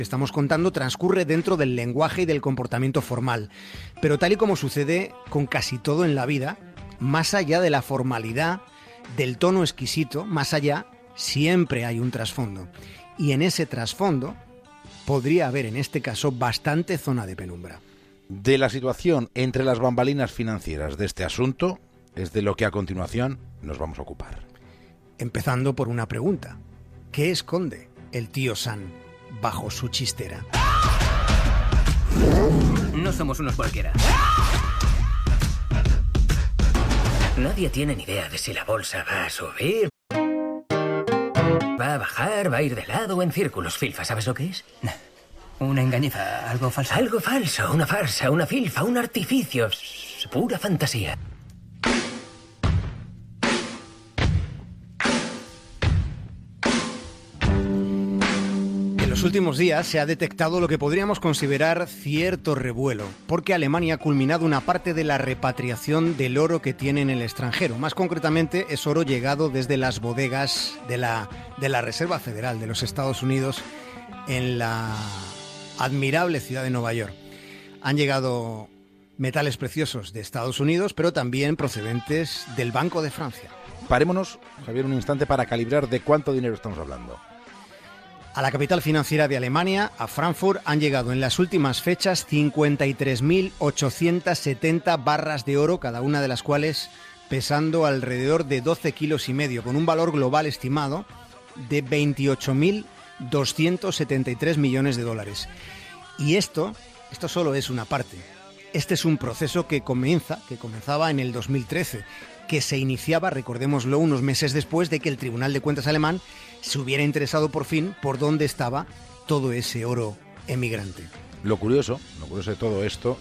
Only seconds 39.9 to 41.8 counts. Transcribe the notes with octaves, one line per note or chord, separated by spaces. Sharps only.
C4 D#4
D#3 G3 D4
A#3 C4
F#2 C#3 E3
C#4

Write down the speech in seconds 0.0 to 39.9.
estamos contando transcurre dentro del lenguaje y del comportamiento formal, pero tal y como sucede con casi todo en la vida, más allá de la formalidad, del tono exquisito, más allá siempre hay un trasfondo. Y en ese trasfondo podría haber en este caso bastante zona de penumbra. De la situación entre las bambalinas financieras de este asunto es de lo que a continuación nos vamos a ocupar. Empezando por una pregunta. ¿Qué esconde el tío San bajo su chistera? No somos unos cualquiera. Nadie tiene ni idea de si la bolsa va a subir,